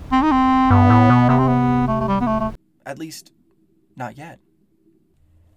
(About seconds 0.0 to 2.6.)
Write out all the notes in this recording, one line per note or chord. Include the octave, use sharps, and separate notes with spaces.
C4
D#4
C4
G2 B3
A2
B2
C3 B3
C4
B3
A3
A3
G3
B3
A3
A3